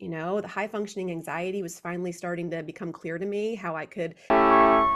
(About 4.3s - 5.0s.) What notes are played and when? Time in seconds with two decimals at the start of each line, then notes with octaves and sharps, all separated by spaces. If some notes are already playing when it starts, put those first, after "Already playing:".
Already playing: A3 C#4 E4 G4
4.49 C#6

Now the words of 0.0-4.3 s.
You know, the high functioning anxiety was finally starting to become clear to me how I could